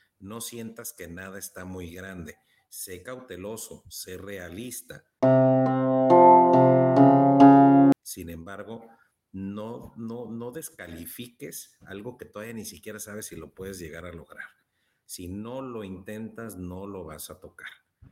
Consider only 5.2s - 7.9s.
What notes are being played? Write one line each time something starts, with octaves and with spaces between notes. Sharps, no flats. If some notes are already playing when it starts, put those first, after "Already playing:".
C3
C4
F3
C3
C#3
C#3